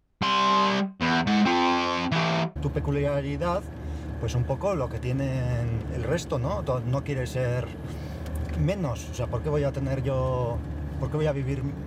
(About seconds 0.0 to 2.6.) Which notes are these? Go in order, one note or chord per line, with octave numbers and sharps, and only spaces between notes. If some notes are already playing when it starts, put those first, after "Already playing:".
G3 C6
E2
G#3 F#5
C4 F4
E3 G4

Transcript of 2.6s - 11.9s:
tu peculiaridad, pues un poco lo que tienen el resto, ¿no? No quiere ser menos, o sea, ¿por qué voy a tener yo, por qué voy a vivir,